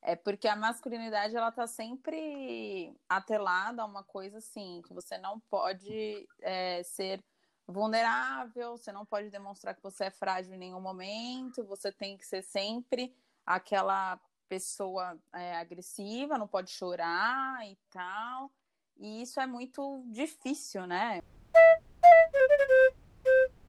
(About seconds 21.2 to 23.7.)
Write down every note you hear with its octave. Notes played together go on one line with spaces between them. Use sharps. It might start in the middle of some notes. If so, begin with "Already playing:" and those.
E5
F5
E5
C#5
C5
D5
C#5
C5
C5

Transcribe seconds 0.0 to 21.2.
É porque a masculinidade, ela tá sempre atrelada a uma coisa assim, que você não pode é, ser vulnerável, você não pode demonstrar que você é frágil em nenhum momento, você tem que ser sempre aquela pessoa é, agressiva, não pode chorar e tal. E isso é muito difícil, né?